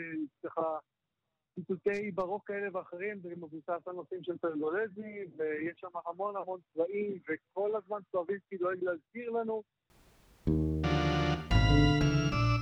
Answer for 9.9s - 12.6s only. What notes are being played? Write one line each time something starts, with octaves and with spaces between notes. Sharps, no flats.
D#2
D3 F3 F#3
G#1 B2 F5 B5
D3
C#2 E3 F6
A#1 D4 E6